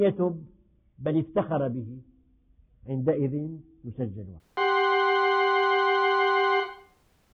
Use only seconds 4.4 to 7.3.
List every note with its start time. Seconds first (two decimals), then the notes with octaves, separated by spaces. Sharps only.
4.57 G4 F#5 C6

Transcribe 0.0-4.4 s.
يتب بل افتخر به. عندئذ يسجل